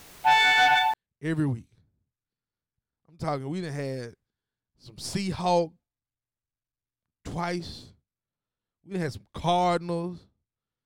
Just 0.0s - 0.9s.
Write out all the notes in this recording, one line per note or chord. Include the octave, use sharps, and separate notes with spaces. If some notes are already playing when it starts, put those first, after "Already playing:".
F#5 A5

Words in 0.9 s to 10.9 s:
every week. I'm talking, we done had some Seahawk twice. We had some Cardinals.